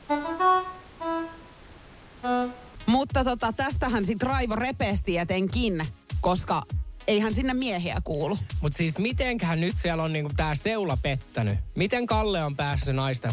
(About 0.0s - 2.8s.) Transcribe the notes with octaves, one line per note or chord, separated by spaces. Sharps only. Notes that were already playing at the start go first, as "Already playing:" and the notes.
D4
E4
F#4
E4
B3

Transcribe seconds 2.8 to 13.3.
Mutta tota, tästähän sitten Raivo repesti etenkin, koska eihän sinne miehiä kuulu. Mutta siis mitenköhän nyt siellä on niinku tää seula pettänyt? Miten Kalle on päässyt naisten